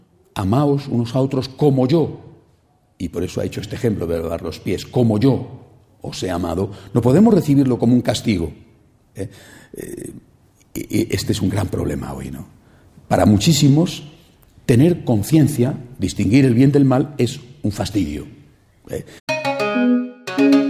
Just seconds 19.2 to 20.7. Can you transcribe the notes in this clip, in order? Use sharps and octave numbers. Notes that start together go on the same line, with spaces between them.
D#4
C#4
G#3
B3
F#3
G#3 C#4
G#3